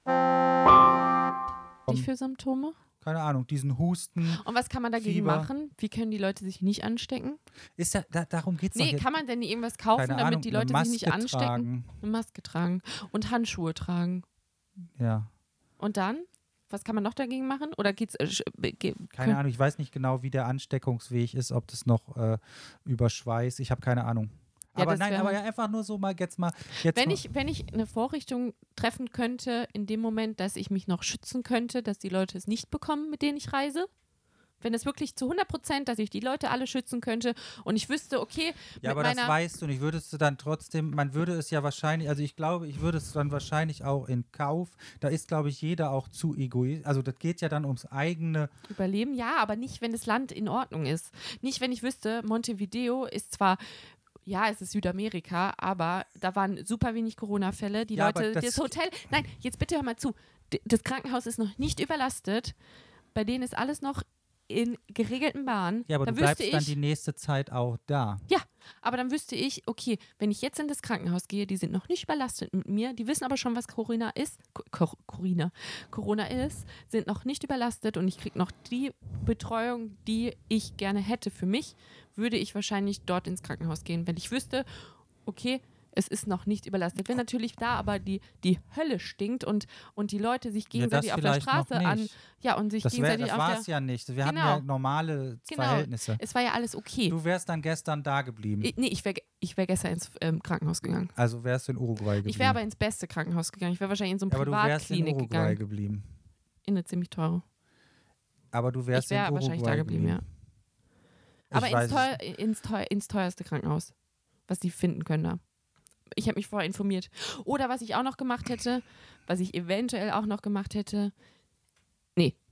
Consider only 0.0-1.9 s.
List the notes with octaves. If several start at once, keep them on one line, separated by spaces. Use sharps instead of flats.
F3 C4
C6 D6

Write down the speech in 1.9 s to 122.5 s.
hätte ich für Symptome? Keine Ahnung, diesen Husten. Und was kann man dagegen Fieber. machen? Wie können die Leute sich nicht anstecken? Ist ja, da, darum geht es Nee, kann man denn irgendwas kaufen, Keine damit Ahnung, die Leute sich nicht anstecken? tragen. Eine Maske tragen und Handschuhe tragen. Ja, Und dann? Was kann man noch dagegen machen? Oder geht's. Äh, äh, ge keine Ahnung, ich weiß nicht genau, wie der Ansteckungsweg ist, ob das noch äh, über Schweiß, ich habe keine Ahnung. Ja, aber nein, aber ja einfach nur so mal jetzt mal. Jetzt Wenn mal, ich, wenn ich eine Vorrichtung treffen könnte, in dem Moment, dass ich mich noch schützen könnte, dass die Leute es nicht bekommen, mit denen ich reise, wenn es wirklich zu 100 Prozent, dass ich die Leute alle schützen könnte und ich wüsste, okay, Ja, aber das weißt du nicht. Würdest du dann trotzdem, man würde es ja wahrscheinlich, also ich glaube, ich würde es dann wahrscheinlich auch in Kauf. Da ist, glaube ich, jeder auch zu egoistisch. Also das geht ja dann ums eigene. Überleben, ja, aber nicht, wenn das Land in Ordnung ist. Nicht, wenn ich wüsste, Montevideo ist zwar, ja, es ist Südamerika, aber da waren super wenig Corona-Fälle. Die Ja, Leute, das- das, Hotel, nein, jetzt bitte hör mal zu. Das Krankenhaus ist noch nicht überlastet. Bei denen ist alles noch in geregelten Bahnen. Ja, aber da du bleibst dann ich, die nächste Zeit auch da. ja, aber dann wüsste ich, okay, wenn ich jetzt in das Krankenhaus gehe, die sind noch nicht überlastet mit mir, die wissen aber schon, was Corona ist, Co Corona, Corona ist, sind noch nicht überlastet und ich kriege noch die Betreuung, die ich gerne hätte für mich, würde ich wahrscheinlich dort ins Krankenhaus gehen, wenn ich wüsste, okay, es ist noch nicht überlastet. Wenn natürlich da aber die, die Hölle stinkt und, und die Leute sich gegenseitig auf der Straße an, ja, und sich Das, wär, gegenseitig das auf war der, es ja nicht. Wir hatten Genau. ja normale genau, Verhältnisse. es war ja alles okay. Du wärst dann gestern da geblieben. Ich, nee, ich wäre ich wär gestern ins ähm, Krankenhaus gegangen. also wärst du in Uruguay geblieben. Ich wäre aber ins beste Krankenhaus gegangen. Ich wäre wahrscheinlich in so eine aber du wärst in Privatklinik Uruguay gegangen. geblieben. In eine ziemlich teure. Aber du wärst Ich wäre in Uruguay wahrscheinlich da geblieben, ja. Ich Aber ins, teuer, ins, teuer, ins teuerste Krankenhaus, was die finden können da. Ich habe mich vorher informiert. Oder was ich auch noch gemacht hätte, was ich eventuell auch noch gemacht hätte. Nee,